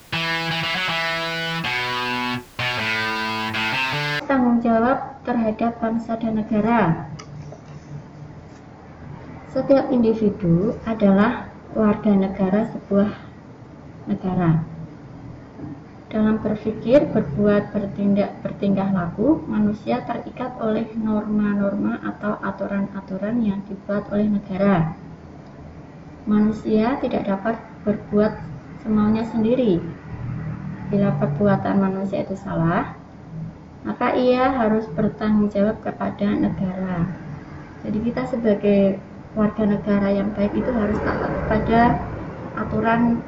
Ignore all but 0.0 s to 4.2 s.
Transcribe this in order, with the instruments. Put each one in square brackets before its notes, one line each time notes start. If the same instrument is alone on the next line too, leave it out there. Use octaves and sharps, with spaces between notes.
[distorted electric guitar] E3
E3
E3
F#3
E3
B2
B2
A2
A2
C3
D3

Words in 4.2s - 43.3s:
tanggung jawab terhadap bangsa dan negara. Setiap individu adalah warga negara sebuah negara. Dalam berpikir, berbuat, bertindak, bertingkah laku, manusia terikat oleh norma-norma atau aturan-aturan yang dibuat oleh negara. Manusia tidak dapat berbuat semaunya sendiri, bila perbuatan manusia itu salah, maka ia harus bertanggung jawab kepada negara. Jadi kita sebagai warga negara yang baik itu harus taat kepada aturan